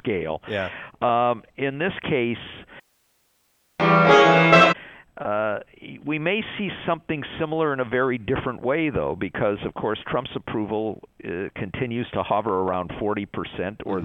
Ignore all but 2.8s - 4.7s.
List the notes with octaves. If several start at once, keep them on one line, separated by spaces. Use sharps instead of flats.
E2 G3
A#3 C#4 G#4
E3
F2 C5 E5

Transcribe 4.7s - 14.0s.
uh, we may see something similar in a very different way, though, because of course Trump's approval uh, continues to hover around 40% or mm-hmm.